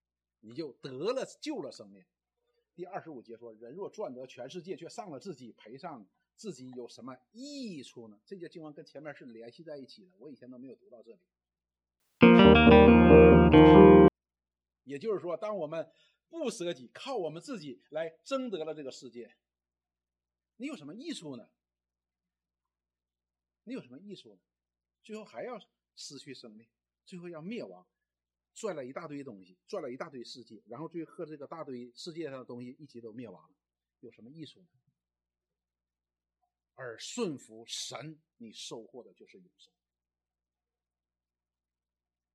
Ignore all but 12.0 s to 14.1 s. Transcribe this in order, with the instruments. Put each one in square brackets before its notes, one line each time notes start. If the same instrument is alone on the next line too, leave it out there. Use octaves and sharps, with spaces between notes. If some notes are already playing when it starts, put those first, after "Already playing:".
[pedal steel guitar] F3 [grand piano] A#3
[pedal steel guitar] G3
[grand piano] D#2
[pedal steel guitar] A#3
[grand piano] D#2
[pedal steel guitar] G3
[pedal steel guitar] F3 [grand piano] A#3
[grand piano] D#2
D#2
[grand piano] D#3 [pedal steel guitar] F3
[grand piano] G3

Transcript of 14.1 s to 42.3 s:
也就是说，当我们不舍己，靠我们自己来争得了这个世界，你有什么益处呢？你有什么益处呢？最后还要失去生命，最后要灭亡，赚了一大堆东西，赚了一大堆世界，然后最后这个大堆世界上的东西一起都灭亡了，有什么益处呢？而顺服神，你收获的就是永生。